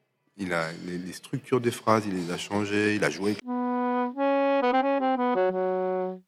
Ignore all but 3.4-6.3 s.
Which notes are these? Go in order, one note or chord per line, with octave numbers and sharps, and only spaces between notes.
B3
C#4
B3
C4
C#4
C4
B3
F#3
F#3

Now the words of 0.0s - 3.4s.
il a les, les structures des phrases, il les a changées, il a joué avec